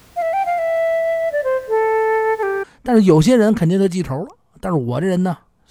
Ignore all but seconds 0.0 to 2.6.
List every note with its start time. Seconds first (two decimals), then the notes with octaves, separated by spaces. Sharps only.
0.16 F5
0.22 E5
0.33 G5
0.46 F5
0.58 E5
1.32 D5
1.44 C5
1.69 A4
2.38 A4
2.43 G4